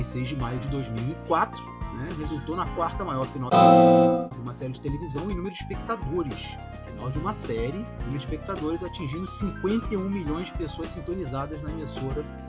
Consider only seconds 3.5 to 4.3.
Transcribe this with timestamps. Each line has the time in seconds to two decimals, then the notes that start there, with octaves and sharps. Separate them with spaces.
3.52 A2 F3 B3 C4 E4